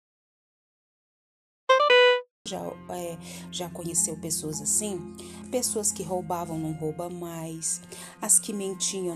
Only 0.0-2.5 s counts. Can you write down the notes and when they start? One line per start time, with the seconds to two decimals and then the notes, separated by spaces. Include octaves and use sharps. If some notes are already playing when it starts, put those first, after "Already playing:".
1.69 C5
1.80 D5
1.90 B4